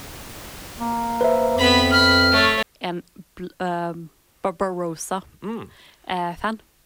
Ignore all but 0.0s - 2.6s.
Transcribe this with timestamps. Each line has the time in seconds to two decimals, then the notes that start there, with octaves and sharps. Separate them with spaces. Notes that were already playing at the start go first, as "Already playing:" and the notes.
0.79 A#3
1.21 B4 C5 E5
1.58 F2 B3 B5
1.92 B5 F6
2.32 A3 C#5